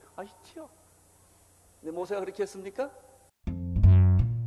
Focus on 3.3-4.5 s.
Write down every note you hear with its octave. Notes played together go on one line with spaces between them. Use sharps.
F2
G#2
F#2
A#2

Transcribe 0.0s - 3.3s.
아, 있지요. 근데 모세가 그렇게 했습니까?